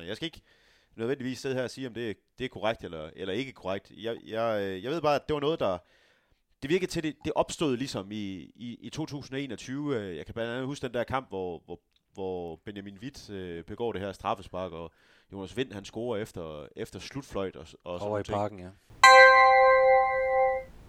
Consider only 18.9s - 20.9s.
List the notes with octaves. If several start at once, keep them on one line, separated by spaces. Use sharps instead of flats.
C5 G5 B6 C7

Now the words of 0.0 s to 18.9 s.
Jeg skal ikke nødvendigvis sidde her og sige, om det, det er korrekt eller, eller ikke korrekt. Jeg, jeg, øh, jeg ved bare, at det var noget, der... Det virkede til, det, det opstod ligesom i, i, i 2021. Øh, Jeg kan blandt andet huske den der kamp, hvor, hvor, hvor Benjamin Witt øh, begår det her straffespark, og Jonas Vind han scorer efter, efter slutfløjt. Og, og Over i ting parken, ja.